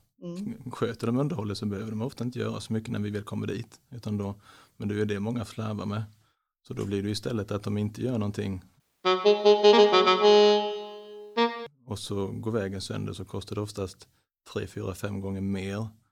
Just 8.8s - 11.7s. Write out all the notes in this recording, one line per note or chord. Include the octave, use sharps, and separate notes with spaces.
F#3
G#3
G#3
G#3
A#3
G#3
F#3
F#3
G#3
A#3